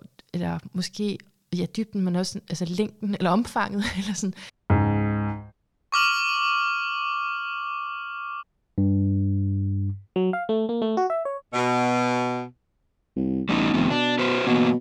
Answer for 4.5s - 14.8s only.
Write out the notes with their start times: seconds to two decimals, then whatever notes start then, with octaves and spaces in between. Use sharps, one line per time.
4.70 C#2 G#2
5.92 C#6 D6 F6 F#7
8.78 G2
10.16 F#3
10.33 F5
10.49 A3
10.69 A#3
10.82 A3
10.97 F#4
11.10 E5
11.25 C#5
11.54 B2
13.16 C2
13.49 A1 G3 B3 D#4
13.74 F1 D#3 B3
13.90 B2 D4
14.19 F#4 B4 C5
14.47 B2 E3 F#3 A#3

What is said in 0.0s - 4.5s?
eller måske ja, dybden, men også altså længden, eller omfanget, eller sådan,